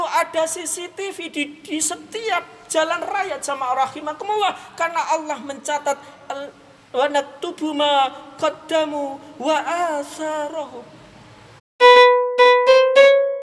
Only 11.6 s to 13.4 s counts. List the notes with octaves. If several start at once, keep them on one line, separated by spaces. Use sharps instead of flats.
B4
B4
C5
C#5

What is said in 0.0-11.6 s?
ada CCTV di, di setiap jalan raya jamaah rahimakumullah karena Allah mencatat wa naktubu ma qaddamu wa asarahum